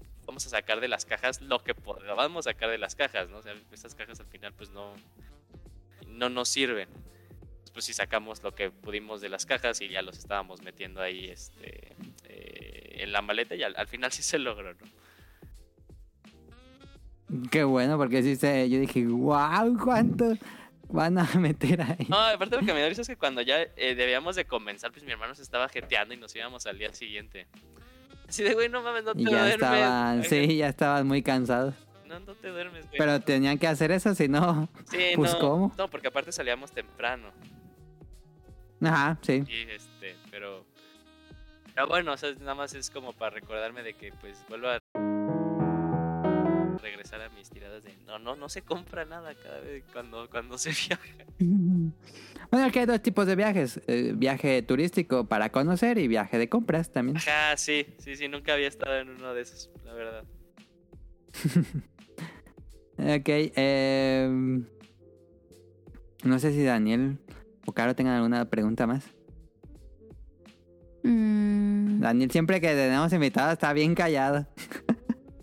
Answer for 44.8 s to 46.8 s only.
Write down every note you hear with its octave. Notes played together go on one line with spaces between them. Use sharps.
G#2 D#4
E3
E2
E2
F#3 D#4
E4